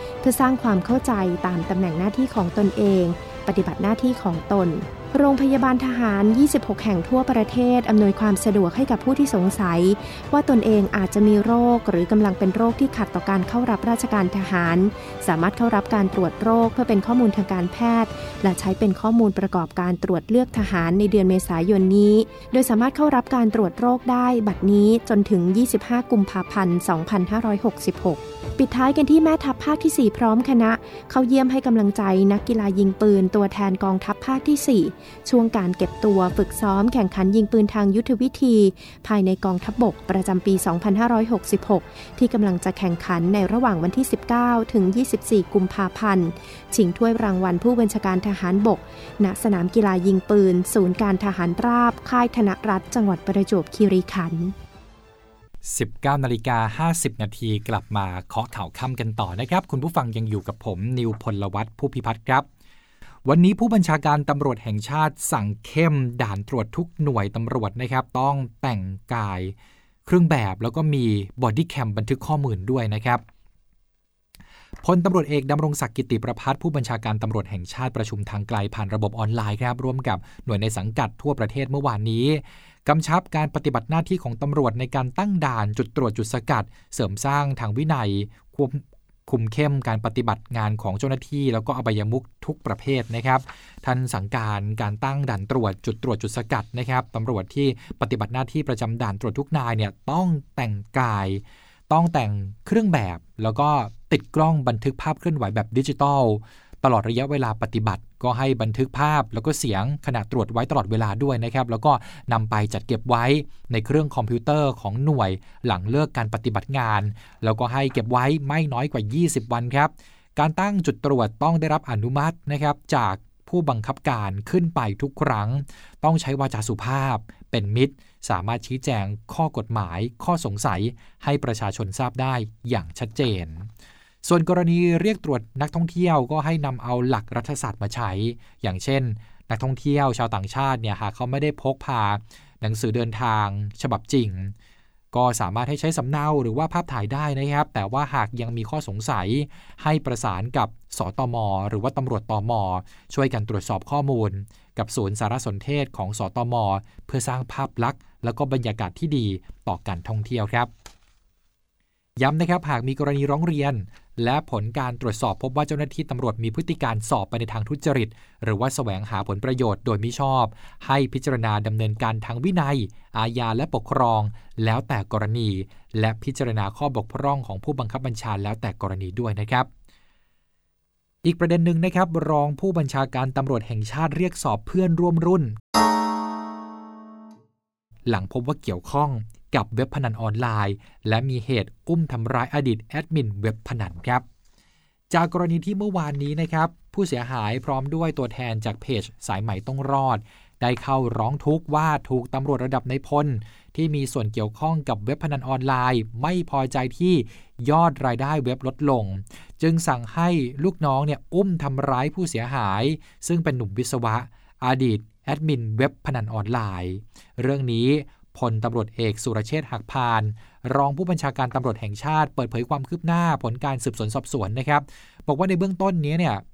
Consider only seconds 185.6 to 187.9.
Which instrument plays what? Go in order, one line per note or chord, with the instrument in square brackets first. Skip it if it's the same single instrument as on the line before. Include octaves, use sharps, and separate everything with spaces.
[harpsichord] A3 D#4 G#4 C#5 F#5 A#5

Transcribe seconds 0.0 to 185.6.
เพื่อสร้างความเข้าใจตามตำแหน่งหน้าที่ของตนเองปฏิบัติหน้าที่ของตนโรงพยาบาลทหาร 26 แห่งทั่วประเทศ อำนวยความสะดวกให้กับผู้ที่สงสัย ว่าตนเองอาจจะมีโรค หรือกำลังเป็นโรคที่ขัดต่อการเข้ารับราชการทหารสามารถเข้ารับการตรวจโรคเพื่อเป็นข้อมูลทางการแพทย์และใช้เป็นข้อมูลประกอบการตรวจเลือกทหารในเดือนเมษายนนี้โดยสามารถเข้ารับการตรวจโรคได้บัดนี้จนถึง 25 กุมภาพันธ์ 2566 ปิดท้ายกันที่แม่ทัพภาคที่ 4 พร้อมคณะ เข้าเยี่ยมให้กำลังใจนักกีฬายิงปืนตัวแทนกองทัพภาคที่ 4 ช่วงการเก็บตัวฝึกซ้อมแข่งขันยิงปืนทางยุทธวิธี ภายในกองทัพบบกประจำปี 2566 ที่กำลังจะแข่งขันในระหว่างวันที่ 19 ถึง 24 กุมภาพันธ์ ชิงถ้วยรางวัลผู้บัญชาการทหารบกณ สนามกีฬายิงปืน ศูนย์การทหารราบ ค่ายธนรัฐจังหวัดประจวบคีรีขันธ์ 19นาฬิกา50 นาทีกลับมาเคาะข่าวค่ำกันต่อนะครับ คุณผู้ฟังยังอยู่กับผมนิวพลวัตผู้พิพัฒน์ครับ วันนี้ผู้บัญชาการตำรวจแห่งชาติสั่งเข้มด่านตรวจทุกหน่วยตำรวจนะครับ ต้องแต่งกายเครื่องแบบแล้วก็มีบอดี้แคมบันทึกข้อมูลด้วยนะครับพลตำรวจเอกดำรงศักดิ์กิติประพัฒผู้บัญชาการตำรวจแห่งชาติประชุมทางไกลผ่านระบบออนไลน์ครับร่วมกับหน่วยในสังกัดทั่วประเทศเมื่อวานนี้กำชับการปฏิบัติหน้าที่ของตำรวจในการตั้งด่านจุดตรวจจุดสกัดเสริมสร้างทางวินัยควบคุมเข้มการปฏิบัติงานของเจ้าหน้าที่ แล้วก็อบายมุกทุกประเภทนะครับท่านสั่งการการตั้งด่านตรวจจุดตรวจจุดสกัดนะครับตำรวจที่ปฏิบัติหน้าที่ประจำด่านตรวจทุกนายเนี่ยต้องแต่งกายต้องแต่งเครื่องแบบ แล้วก็ติดกล้องบันทึกภาพเคลื่อนไหวแบบดิจิทัลตลอดระยะเวลาปฏิบัติ ก็ให้บันทึกภาพแล้วก็เสียงขณะตรวจไว้ตลอดเวลาด้วยนะครับ แล้วก็นำไปจัดเก็บไว้ในเครื่องคอมพิวเตอร์ของหน่วยหลังเลิกการปฏิบัติงาน แล้วก็ให้เก็บไว้ไม่น้อยกว่า 20 วันครับ การตั้งจุดตรวจต้องได้รับอนุมัตินะครับ จากผู้บังคับการขึ้นไปทุกครั้งต้องใช้วาจาสุภาพเป็นมิตรสามารถชี้แจงข้อกฎหมาย ข้อสงสัยให้ประชาชนทราบได้อย่างชัดเจนส่วนกรณีเรียกตรวจนักท่องเที่ยวก็ให้นำเอาหลักรัฐศาสตร์มาใช้อย่างเช่นนักท่องเที่ยวชาวต่างชาติเนี่ยหากเขาไม่ได้พกพาหนังสือเดินทางฉบับจริงก็สามารถให้ใช้สำเนาหรือว่าภาพถ่ายได้นะครับ แต่ว่าหากยังมีข้อสงสัยให้ประสานกับสตมหรือว่าตำรวจตมช่วยกันตรวจสอบข้อมูลกับศูนย์สารสนเทศของสตมเพื่อสร้างภาพลักษณ์ แล้วก็บรรยากาศที่ดีต่อการท่องเที่ยวครับย้ำนะครับหากมีกรณีร้องเรียนและผลการตรวจสอบพบว่าเจ้าหน้าที่ตำรวจมีพฤติการสอบไปในทางทุจริตหรือว่าแสวงหาผลประโยชน์โดยมิชอบให้พิจารณาดำเนินการทางวินัยอาญาและปกครองแล้วแต่กรณีและพิจารณาข้อบกพร่องของผู้บังคับบัญชาแล้วแต่กรณีด้วยนะครับอีกประเด็นหนึ่งนะครับ รองผู้บัญชาการตำรวจแห่งชาติเรียกสอบเพื่อนร่วมรุ่น